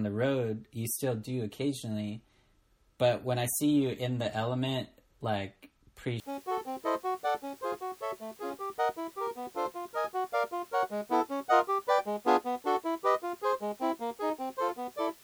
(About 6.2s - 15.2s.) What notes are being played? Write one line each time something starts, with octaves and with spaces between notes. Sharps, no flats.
C#4
F#4 A4
C4
E4 A4 C5 D#5
F#4
A4 D5 F#5
C#4
F4 G#4 C5
F#4
A4 C#5 E5
A3
C#4 F4 G#4
G4
A#4 D#5 F#5
E4
G4 A#4
B3
D4 F4 A4 C5
F4
A#4 D#5 G#5
F#4
A#4 D5 F5
F4
A#4 C#5 F#5
G#3
B3 E4 A4
C#4
F4 A#4 D#5 F#5
G4
B4 D5 G5
G#3
B3 D4 F4 G#4
B3
D4 F#4 A4
E4
G4 B4 D#5
F4
G#4 C5
G#3
C4 E4
A#3
D#4 G#4
C4
F4 A4 C5
B3
E4 A4 D5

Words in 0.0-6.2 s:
the road, you still do occasionally. But when I see you in the element, like pre